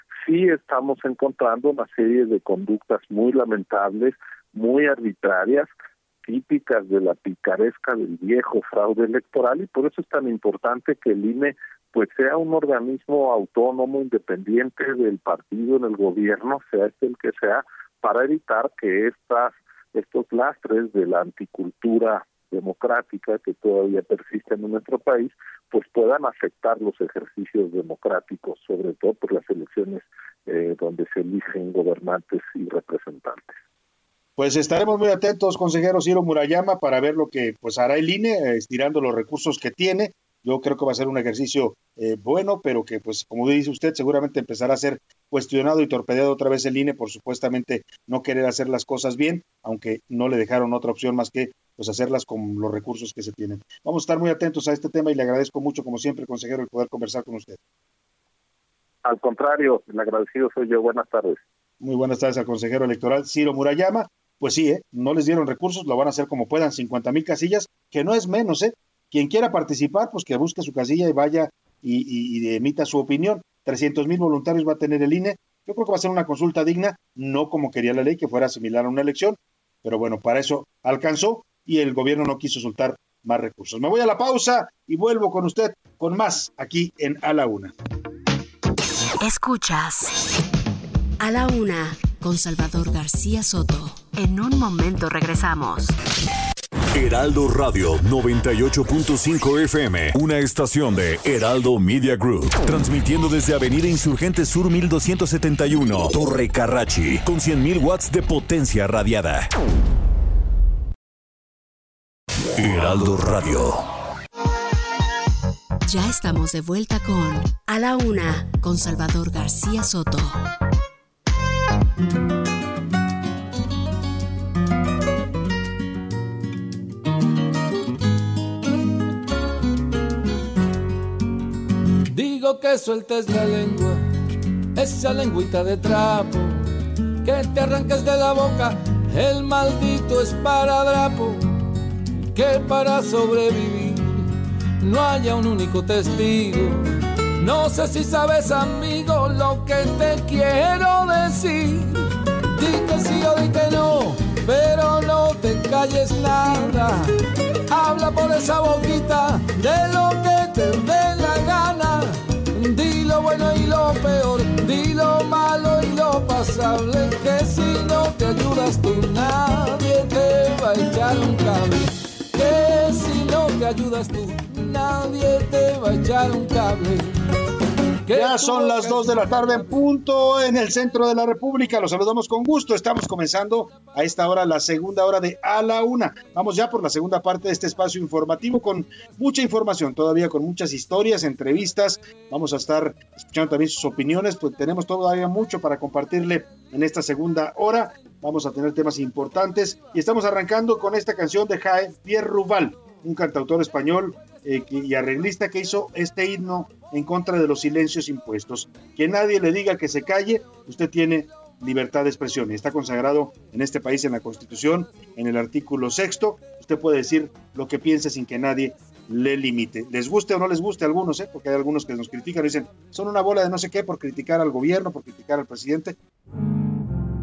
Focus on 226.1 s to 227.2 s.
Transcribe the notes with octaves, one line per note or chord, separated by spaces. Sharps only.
G1 D3 G#3 A#3
C2 A2 C3 F3